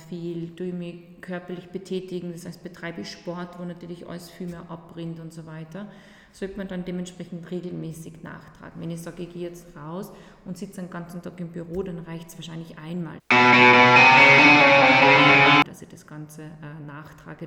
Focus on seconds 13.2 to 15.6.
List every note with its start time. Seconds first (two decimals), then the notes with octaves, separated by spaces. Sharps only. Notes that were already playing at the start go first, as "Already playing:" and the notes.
13.32 B2
13.53 B2
13.74 B2
13.96 C3
14.17 C#3
14.38 D3
14.60 C#3
14.82 C3
15.03 C#3
15.16 D3
15.29 C#3
15.46 D3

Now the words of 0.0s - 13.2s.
viel, tue ich mich körperlich betätigen, das heißt, betreibe ich Sport, wo natürlich alles viel mehr abbringt und so weiter. Sollte man dann dementsprechend regelmäßig nachtragen. Wenn ich sage, ich gehe jetzt raus und sitze den ganzen Tag im Büro, dann reicht es wahrscheinlich einmal,